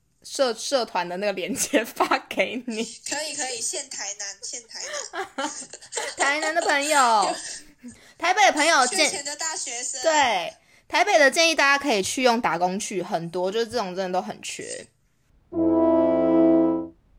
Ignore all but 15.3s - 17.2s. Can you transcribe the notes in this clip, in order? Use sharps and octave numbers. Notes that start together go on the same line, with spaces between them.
F2 E4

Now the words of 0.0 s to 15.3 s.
社社团的那个链接发给你。可以可以，现台南，现台南，台南的朋友，台北的朋友，借钱的大学生，对，台北的建议大家可以去用打工去，很多就是这种真的都很缺。